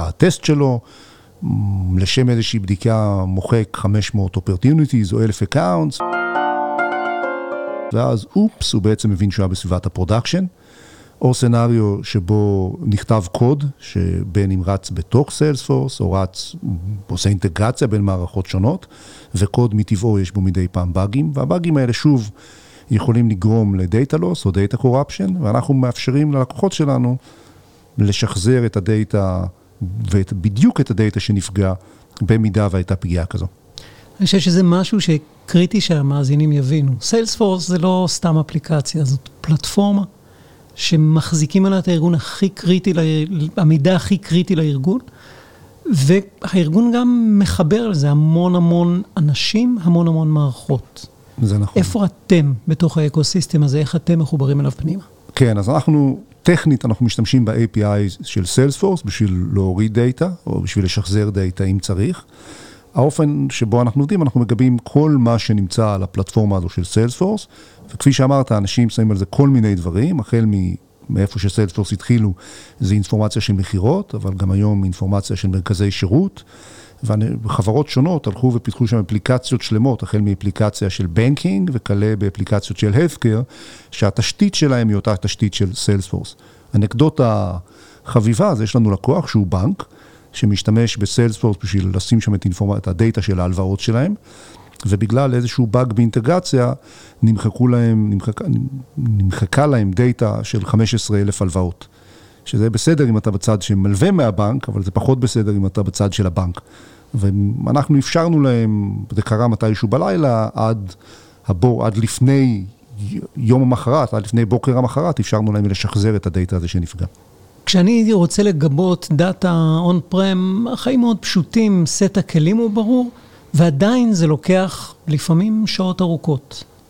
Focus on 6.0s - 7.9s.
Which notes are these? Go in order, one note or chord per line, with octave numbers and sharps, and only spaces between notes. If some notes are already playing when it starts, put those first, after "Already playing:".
Already playing: F3 A#3 D#5
F5
D4 F#5
F4 F5
F#5
F5
C#4 C5
D5
G#3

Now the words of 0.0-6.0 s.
ה test שלו, לשם איזושהי בדיקה מוחק 500 opportunities או 1,000 accounts,